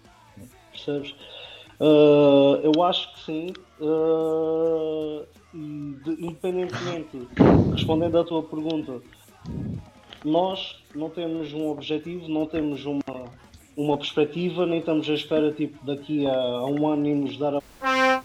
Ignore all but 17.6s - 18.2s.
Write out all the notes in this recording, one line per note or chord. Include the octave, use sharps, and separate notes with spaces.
C4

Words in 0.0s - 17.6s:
Percebes? Uh, eu acho que sim. Uh, de, independentemente, respondendo à tua pergunta, nós não temos um objetivo, não temos uma, uma perspectiva, nem estamos à espera tipo, daqui a, a um ano irmos dar a